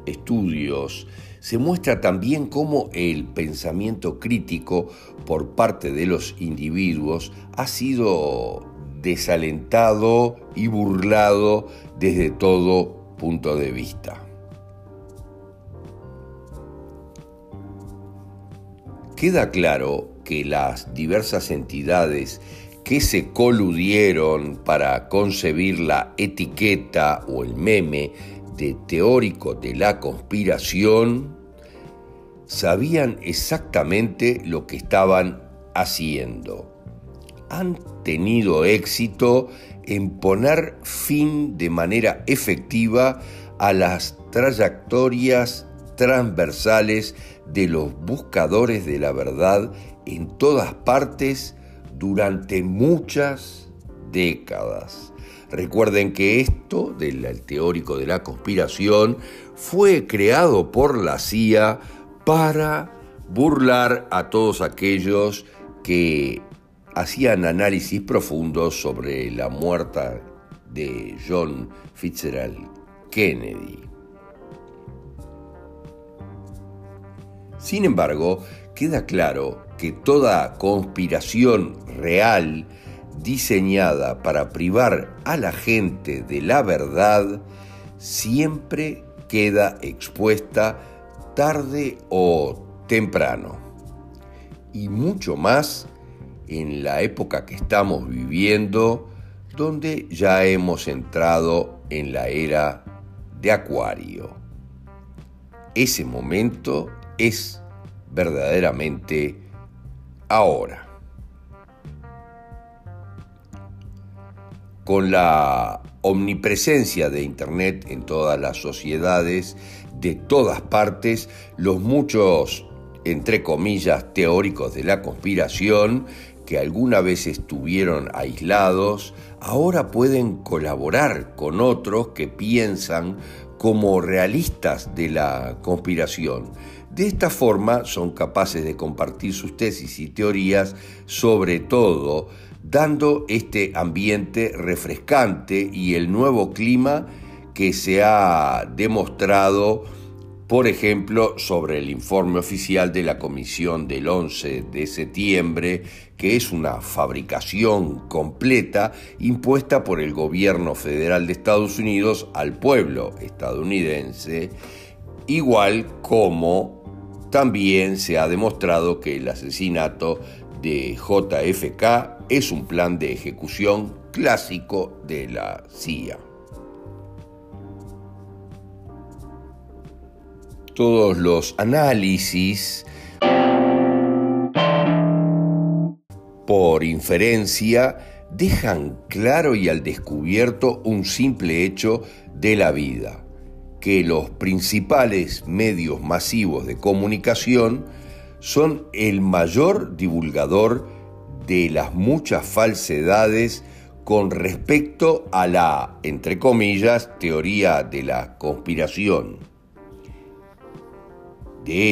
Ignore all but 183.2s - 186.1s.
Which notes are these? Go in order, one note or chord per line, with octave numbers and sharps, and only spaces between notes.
B2 C4 D4 F4 G4 D5
D3 E3 D5 G5 C6
E3 D4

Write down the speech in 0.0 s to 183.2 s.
estudios se muestra también cómo el pensamiento crítico por parte de los individuos ha sido desalentado y burlado desde todo punto de vista. Queda claro que las diversas entidades que se coludieron para concebir la etiqueta o el meme de teórico de la conspiración sabían exactamente lo que estaban haciendo. Han tenido éxito en poner fin de manera efectiva a las trayectorias transversales de los buscadores de la verdad en todas partes durante muchas décadas. Recuerden que esto del teórico de la conspiración fue creado por la CIA para burlar a todos aquellos que hacían análisis profundos sobre la muerte de John Fitzgerald Kennedy. Sin embargo, queda claro que toda conspiración real diseñada para privar a la gente de la verdad siempre queda expuesta tarde o temprano. Y mucho más en la época que estamos viviendo, donde ya hemos entrado en la era de Acuario. Ese momento es verdaderamente ahora. Con la omnipresencia de Internet en todas las sociedades, de todas partes, los muchos, entre comillas, teóricos de la conspiración, que alguna vez estuvieron aislados, ahora pueden colaborar con otros que piensan como realistas de la conspiración. De esta forma son capaces de compartir sus tesis y teorías, sobre todo dando este ambiente refrescante y el nuevo clima que se ha demostrado, por ejemplo, sobre el informe oficial de la Comisión del 11 de septiembre, que es una fabricación completa impuesta por el gobierno federal de Estados Unidos al pueblo estadounidense, igual como también se ha demostrado que el asesinato de JFK es un plan de ejecución clásico de la CIA. Todos los análisis